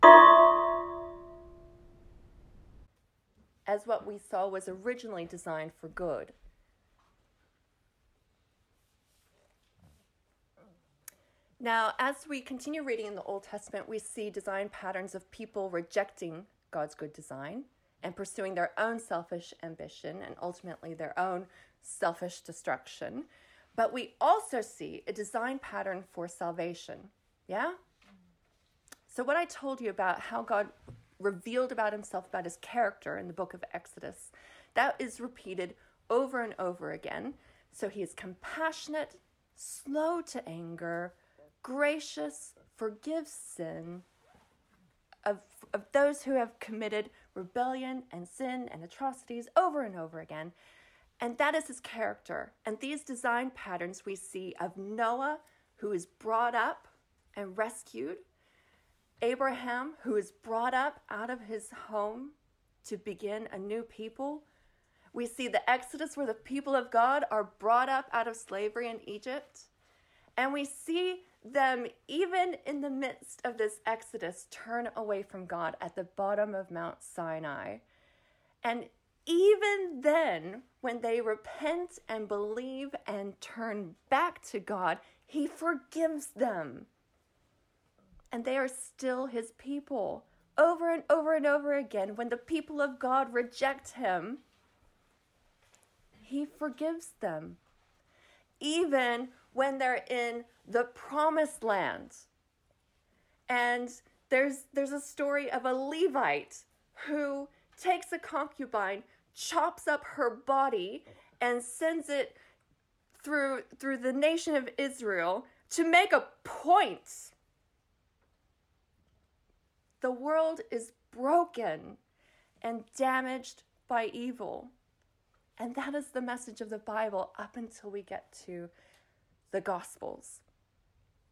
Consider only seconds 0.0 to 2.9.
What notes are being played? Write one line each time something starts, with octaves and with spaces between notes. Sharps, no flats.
F4 D5 E5 C6 C#6 D#6